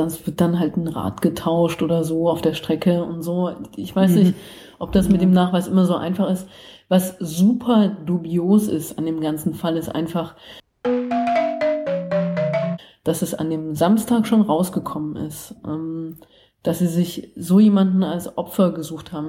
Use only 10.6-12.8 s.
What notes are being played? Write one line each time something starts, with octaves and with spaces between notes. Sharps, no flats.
B3 B4
B3 F5
F5
D4 E5
D4 D#5
F3 C#5
F3 D5
D3 D#5
E5
F3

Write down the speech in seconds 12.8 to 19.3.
dass es an dem Samstag schon rausgekommen ist, ähm, dass sie sich so jemanden als Opfer gesucht haben.